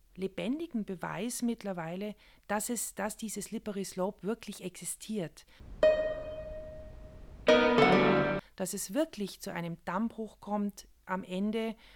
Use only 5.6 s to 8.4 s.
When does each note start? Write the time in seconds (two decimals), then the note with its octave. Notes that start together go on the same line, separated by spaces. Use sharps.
5.83 D#5
7.48 B3 D#4 A#4 D#5
7.78 D3 F#3 A4 F#5
7.92 G3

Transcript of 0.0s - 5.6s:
lebendigen Beweis mittlerweile, dass, es, dass dieses Slippery Slope wirklich existiert,